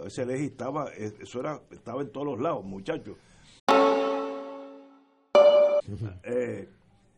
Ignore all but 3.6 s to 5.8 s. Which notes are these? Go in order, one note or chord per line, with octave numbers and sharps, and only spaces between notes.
C#4 A4
D5